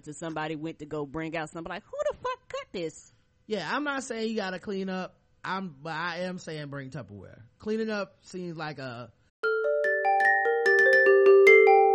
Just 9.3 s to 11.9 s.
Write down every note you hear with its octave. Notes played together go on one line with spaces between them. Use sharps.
A4 F6
D5
G4 A6
G5
A6
G5 A#6
A#4
G4 A6
A6
C5
A6
G4
G4
A4 C7
G5